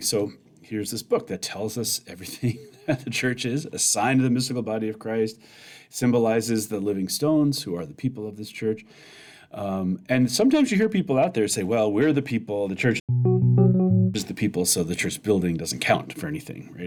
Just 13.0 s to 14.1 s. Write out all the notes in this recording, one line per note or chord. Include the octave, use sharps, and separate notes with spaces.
B2
F#3 F#4
B2
F#3 G4
F#3
F#4
A2